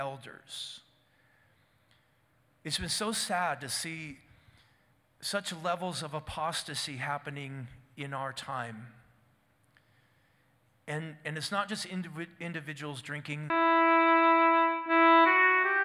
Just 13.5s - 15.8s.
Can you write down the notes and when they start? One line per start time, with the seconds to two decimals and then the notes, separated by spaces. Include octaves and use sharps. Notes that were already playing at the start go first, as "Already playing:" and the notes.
Already playing: E4
14.88 E4
15.26 F#4
15.65 G4